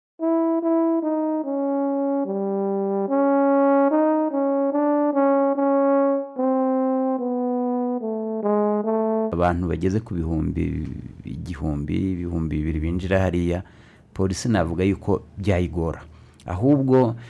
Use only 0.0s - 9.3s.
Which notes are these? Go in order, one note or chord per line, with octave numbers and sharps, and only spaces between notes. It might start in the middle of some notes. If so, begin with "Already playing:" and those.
E4
E4
D#4
C#4
G3
C#4
D#4
C#4
D4
C#4
C#4
C4
B3
A3
G#3
A3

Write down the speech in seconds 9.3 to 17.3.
abantu bageze ku bihumbi igihumbi ibihumbi bibiri binjira hariya polisi navuga yuko byayigora. Ahubwo